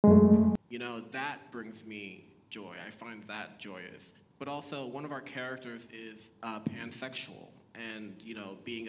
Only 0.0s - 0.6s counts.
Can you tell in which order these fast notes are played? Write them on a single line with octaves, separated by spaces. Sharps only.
G#3 F#2 A3